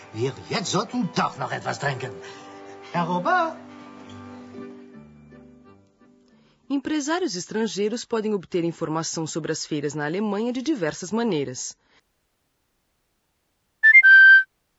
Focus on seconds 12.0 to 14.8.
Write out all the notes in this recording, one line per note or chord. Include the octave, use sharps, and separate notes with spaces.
A6
C7
G6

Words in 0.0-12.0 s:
wir jetzt sollten doch noch etwas trinken. Herr Robert? Empresários estrangeiros podem obter informação sobre as feiras na Alemanha de diversas maneiras.